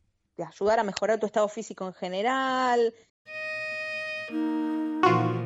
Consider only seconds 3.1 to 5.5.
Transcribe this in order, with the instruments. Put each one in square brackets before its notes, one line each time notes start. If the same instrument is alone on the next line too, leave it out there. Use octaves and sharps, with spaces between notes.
[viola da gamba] D#5
[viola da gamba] A#3 [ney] D#4
[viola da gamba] A#2 E3 F3 [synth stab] F4 F#4